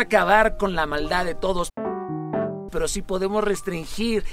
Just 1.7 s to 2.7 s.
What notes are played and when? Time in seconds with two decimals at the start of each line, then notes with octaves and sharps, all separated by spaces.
1.77 A3
1.85 G3 F#4
2.08 D#3
2.33 A2 G3 A3